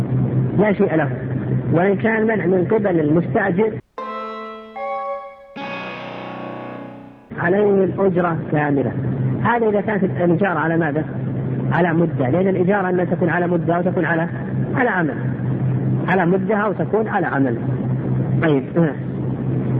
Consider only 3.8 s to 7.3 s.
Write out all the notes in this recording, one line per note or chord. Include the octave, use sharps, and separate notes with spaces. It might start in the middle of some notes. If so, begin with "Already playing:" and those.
A3 C5 E5
C#5 G5 C#6
B1 C#4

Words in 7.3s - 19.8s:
عليه الأجرة كاملة. هذا إذا كانت الإجارة على ماذا؟ على مدة. لأن الإجارة أن تكون على مدة أو تكون على على عمل. على مدة أو تكون على عمل. طيب.